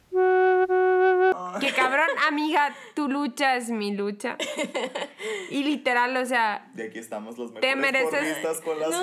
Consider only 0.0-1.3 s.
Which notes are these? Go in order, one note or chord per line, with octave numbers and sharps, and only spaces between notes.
F#4
F#4